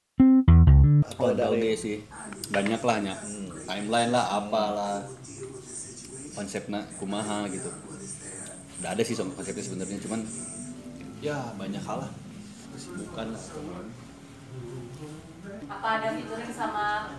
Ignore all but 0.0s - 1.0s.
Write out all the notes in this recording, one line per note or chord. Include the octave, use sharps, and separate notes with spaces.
C4
E2
C#2
D3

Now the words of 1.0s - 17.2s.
atau Oh, dari dari sih. Banyak lah nya timeline lah apalah. Konsepnya kumaha gitu. Udah ada sih song konsepnya sebenarnya cuman ya banyak hal lah. Kesibukan lah Apa ada featuring sama